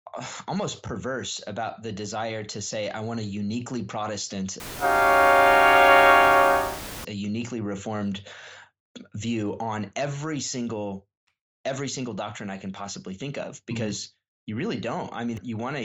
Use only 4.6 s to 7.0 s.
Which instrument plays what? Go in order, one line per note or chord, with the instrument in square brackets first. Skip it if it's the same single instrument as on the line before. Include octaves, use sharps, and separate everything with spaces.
[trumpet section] C#4 D#4 F#4 G4 C#5 F5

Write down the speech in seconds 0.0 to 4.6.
almost perverse about the desire to say, I want a uniquely Protestant,